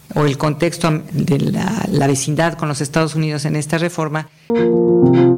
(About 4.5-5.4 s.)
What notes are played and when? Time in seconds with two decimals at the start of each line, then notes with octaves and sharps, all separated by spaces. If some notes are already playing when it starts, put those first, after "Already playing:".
Already playing: A#3
4.58 F3
4.73 F3
4.88 F3
5.02 C3
5.17 F3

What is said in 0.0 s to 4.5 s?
o el contexto de la, vecindad con los Estados Unidos en esta reforma